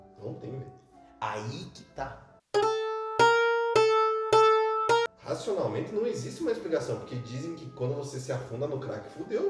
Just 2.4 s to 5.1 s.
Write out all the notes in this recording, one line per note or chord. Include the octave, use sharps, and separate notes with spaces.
G#4
A4
A#4
A4
A4
A#4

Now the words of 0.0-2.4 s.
não tem, velho. Aí que tá.